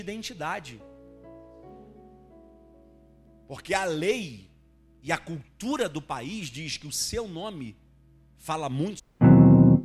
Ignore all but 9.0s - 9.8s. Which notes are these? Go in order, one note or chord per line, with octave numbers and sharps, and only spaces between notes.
D#2 B2 E3 F#3 C4